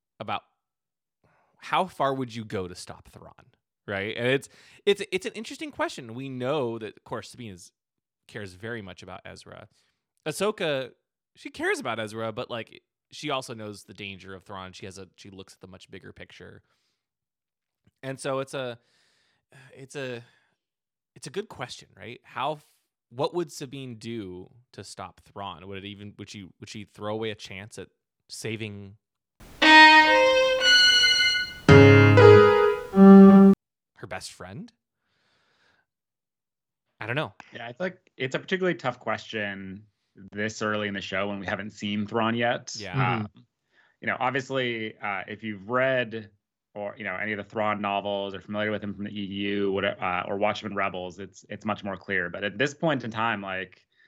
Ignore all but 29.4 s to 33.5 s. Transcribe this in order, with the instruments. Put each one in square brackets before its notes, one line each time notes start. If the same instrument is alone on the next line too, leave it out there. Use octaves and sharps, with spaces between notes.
[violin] D#4 D#5
C5
F#6 C7
[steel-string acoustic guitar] G#2 [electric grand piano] C#3
[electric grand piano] G#4 A#4 B4
[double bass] G3